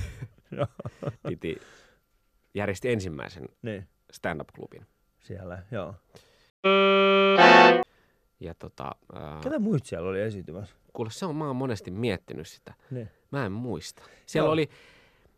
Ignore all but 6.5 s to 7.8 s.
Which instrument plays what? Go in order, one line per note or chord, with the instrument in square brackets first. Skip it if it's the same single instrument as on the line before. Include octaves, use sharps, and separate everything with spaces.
[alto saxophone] G3
[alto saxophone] F3 [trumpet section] A3 C#4 A5 [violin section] B3 F#4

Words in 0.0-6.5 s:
piti, järjesti ensimmäisen Niin, stand-up-klubin. siellä, joo.